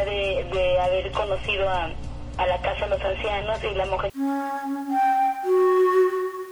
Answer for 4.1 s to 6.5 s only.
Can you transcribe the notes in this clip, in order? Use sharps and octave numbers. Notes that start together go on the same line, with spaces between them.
C#4
G5
F#4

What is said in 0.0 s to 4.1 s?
de, haber conocido a, la Casa de los Ancianos y la mujer